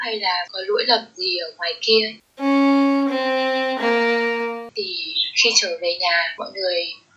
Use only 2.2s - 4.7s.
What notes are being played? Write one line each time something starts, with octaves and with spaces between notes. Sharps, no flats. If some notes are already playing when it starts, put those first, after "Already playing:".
C#4
C4
A#3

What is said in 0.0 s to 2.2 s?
hay là có lỗi lầm gì ở ngoài kia